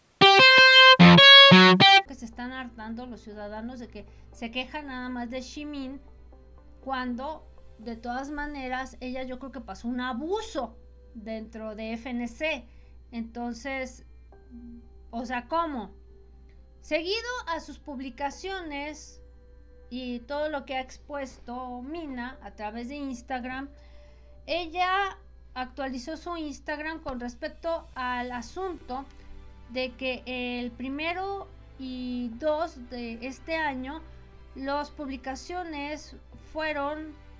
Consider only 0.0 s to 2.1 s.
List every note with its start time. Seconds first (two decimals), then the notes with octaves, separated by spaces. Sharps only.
0.22 G4
0.39 C5
0.58 C5
1.00 F2
1.18 C#5
1.52 F#3
1.82 G4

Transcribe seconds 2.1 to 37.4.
que se están hartando los ciudadanos de que se quejan nada más de Shimin cuando de todas maneras ella yo creo que pasó un abuso dentro de FNC. Entonces, o sea, ¿cómo? Seguido a sus publicaciones y todo lo que ha expuesto Mina a través de Instagram, ella actualizó su Instagram con respecto al asunto de que el primero y dos de este año las publicaciones fueron